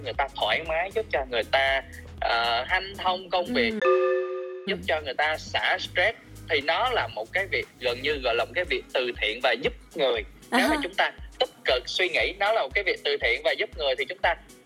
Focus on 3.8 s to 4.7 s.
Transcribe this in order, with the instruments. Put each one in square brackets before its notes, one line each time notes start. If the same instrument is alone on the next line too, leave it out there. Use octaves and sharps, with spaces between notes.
[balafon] F#4 C5